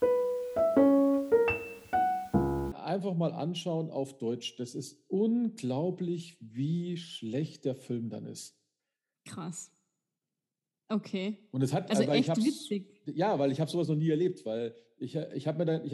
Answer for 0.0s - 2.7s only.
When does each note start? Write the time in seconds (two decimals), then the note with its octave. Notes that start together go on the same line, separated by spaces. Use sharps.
0.02 B4
0.56 E5
0.76 C#4
1.32 A#4
1.48 E7
1.93 F#5
2.34 C#2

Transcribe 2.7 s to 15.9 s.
äh, einfach mal anschauen auf Deutsch. Das ist unglaublich, wie schlecht der Film dann ist. Krass. Okay. Und es hat also echt witzig. Ja, weil ich habe sowas noch nie erlebt, weil ich, ich habe mir dann, ich